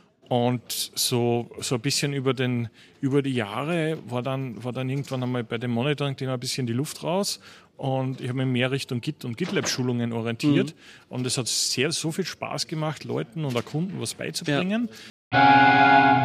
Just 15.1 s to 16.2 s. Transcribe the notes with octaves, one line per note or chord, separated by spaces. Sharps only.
C3 C#4 F5 F#5 G#5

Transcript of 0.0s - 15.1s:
Und so, so ein bisschen über, den, über die Jahre war dann, war dann irgendwann einmal bei dem Monitoring-Thema ein bisschen die Luft raus. Und ich habe mich mehr Richtung Git und GitLab-Schulungen orientiert. Mhm. Und es hat sehr, so viel Spaß gemacht, Leuten oder Kunden was beizubringen,